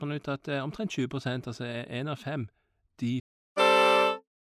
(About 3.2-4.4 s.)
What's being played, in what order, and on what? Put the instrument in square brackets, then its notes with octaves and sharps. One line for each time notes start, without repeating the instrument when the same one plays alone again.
[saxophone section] G3 C4 A4 D5